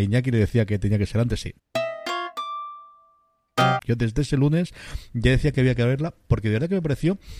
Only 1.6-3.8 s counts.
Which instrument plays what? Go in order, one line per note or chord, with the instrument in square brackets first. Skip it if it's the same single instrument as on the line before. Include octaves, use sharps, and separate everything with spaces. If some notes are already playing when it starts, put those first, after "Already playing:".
[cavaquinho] D#5 [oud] E5
[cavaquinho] F4 C#5
D6
[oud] C3 F#3 [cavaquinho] G4 D#5 F5